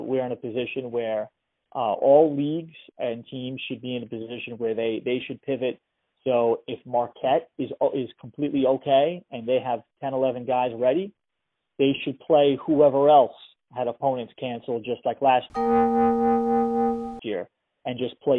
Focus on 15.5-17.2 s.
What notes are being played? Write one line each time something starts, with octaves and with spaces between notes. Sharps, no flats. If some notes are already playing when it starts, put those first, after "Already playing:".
A#3 A#4 G5 D#6